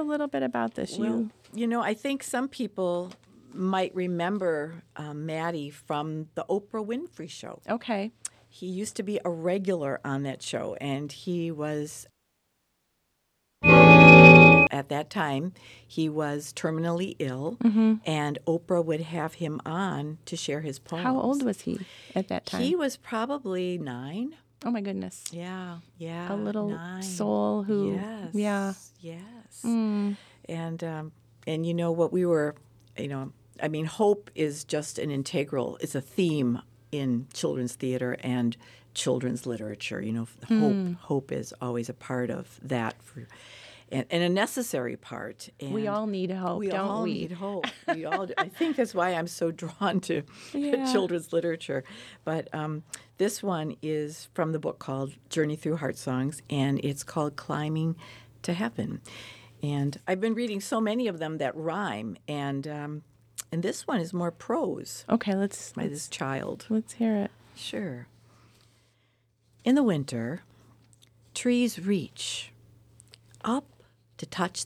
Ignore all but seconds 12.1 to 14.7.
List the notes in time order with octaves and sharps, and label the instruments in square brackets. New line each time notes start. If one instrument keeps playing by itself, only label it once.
[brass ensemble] A1 E2 [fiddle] C#4 D4 [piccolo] D#7